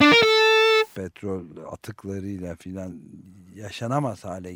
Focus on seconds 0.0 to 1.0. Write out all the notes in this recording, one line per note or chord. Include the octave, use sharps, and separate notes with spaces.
D4
A#4
A4